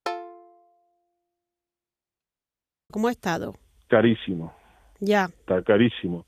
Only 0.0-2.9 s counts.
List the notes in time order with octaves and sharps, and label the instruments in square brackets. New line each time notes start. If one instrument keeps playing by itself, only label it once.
[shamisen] F4 A4